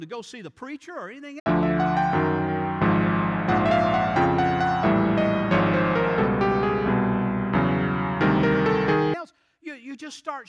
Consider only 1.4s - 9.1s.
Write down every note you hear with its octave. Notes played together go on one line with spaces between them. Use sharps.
D2 D3 F3 E5
E5
F#5
G5
F#2 D#3 F#3
G#1 G#2 F3
A#1 G#2 F3 F#5
E5
F5
F#5
F2 C#3 F3 G5
F#5
F#5
A#1 A2 E3 G3 E5
D#5
G#1 G#2 F3 C#5
C5
A#4
C#2 B2 G3 A4
G4
G#4
C2 B2 G3
E2 C#3 F#3
D2 C3 D#3 G3 A#4
A#4
A4
D#3 G#4